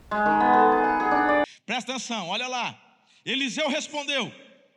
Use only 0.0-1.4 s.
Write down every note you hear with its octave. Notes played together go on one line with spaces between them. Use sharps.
G#3
D#3
B3
A4
G#4
F#5
G#4
D4
D5